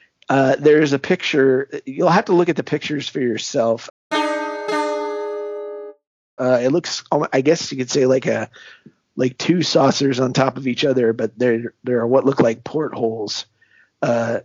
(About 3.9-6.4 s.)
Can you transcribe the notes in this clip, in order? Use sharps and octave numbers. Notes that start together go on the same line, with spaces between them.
D4 D#4 G#4
D4 G#4